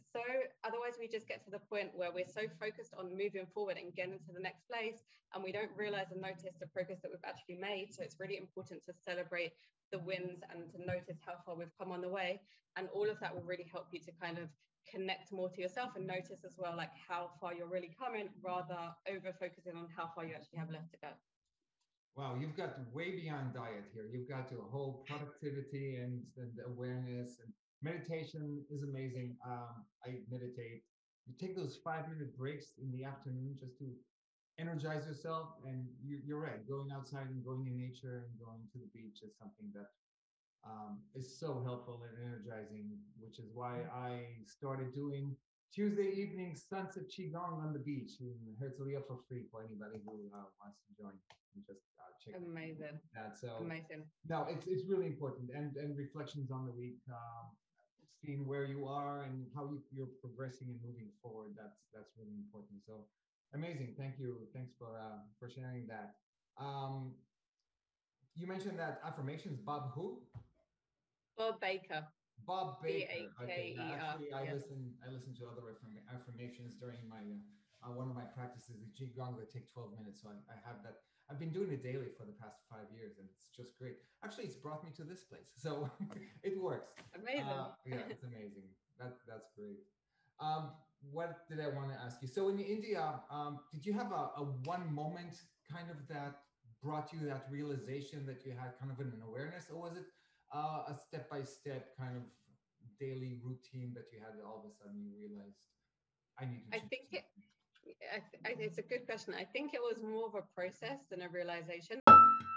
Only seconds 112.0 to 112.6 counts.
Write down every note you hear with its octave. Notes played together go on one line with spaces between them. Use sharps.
E6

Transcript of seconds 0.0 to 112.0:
it's so otherwise we just get to the point where we're so focused on moving forward and getting to the next place and we don't realize and notice the progress that we've actually made. So it's really important to celebrate the wins and to notice how far we've come on the way. And all of that will really help you to kind of connect more to yourself and notice as well like how far you're really coming rather over focusing on how far you actually have left to go. Wow, you've got way beyond diet here. You've got to a whole productivity and, and awareness and meditation is amazing. Um, I meditate. You take those five minute breaks in the afternoon just to energize yourself. And you, are right, going outside and going in nature and going to the beach is something that um, is so helpful and energizing, which is why I started doing Tuesday evening sunset qigong on the beach in Herzliya for free for anybody who uh, wants to join and just uh, check amazing that. So amazing. No, it's it's really important and and reflections on the week. Um, seeing where you are and how you, you're progressing and moving forward. That's that's really important. So amazing. Thank you. Thanks for uh, for sharing that. Um, you mentioned that affirmations. Bob who? Bob Baker. Bob Baker. Okay. Actually, I listen. I listen to other affirmations during my uh, one of my practices, the Qigong, that take 12 minutes. So I, I have that I've been doing it daily for the past five years, and it's just great. Actually, it's brought me to this place, so it works. Amazing. Uh, yeah, it's amazing. That that's great. Um, what did I want to ask you? So in India, um, did you have a, a one moment kind of that brought you that realization that you had kind of an awareness, or was it uh, a step by step kind of daily routine that you had all of a sudden you realized I need to? I think it, I, I, it's a good question. I think it was more of a process than a realization.